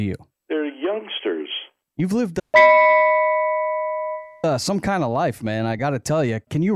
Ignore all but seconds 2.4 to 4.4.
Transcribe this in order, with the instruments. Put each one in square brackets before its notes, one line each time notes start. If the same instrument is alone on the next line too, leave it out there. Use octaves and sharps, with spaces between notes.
[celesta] D#5 B5 B6 C#7